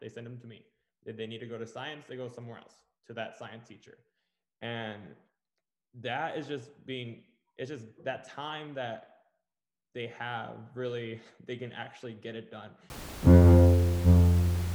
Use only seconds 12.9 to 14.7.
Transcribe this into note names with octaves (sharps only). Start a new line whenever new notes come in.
F2
F2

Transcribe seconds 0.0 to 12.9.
They send them to me. If they need to go to science, they go somewhere else to that science teacher. And that is just being, it's just that time that they have really they can actually get it done.